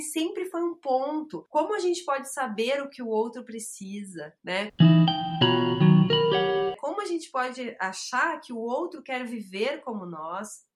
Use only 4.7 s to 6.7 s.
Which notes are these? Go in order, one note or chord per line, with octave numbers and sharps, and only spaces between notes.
E3 D#4 E4
G5
B2 F4 F#4 C#5 A#5 B5
D#3 F#3
A#4 B5
G4 C#5 F#5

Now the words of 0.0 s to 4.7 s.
sempre foi um ponto. Como a gente pode saber o que o outro precisa, né?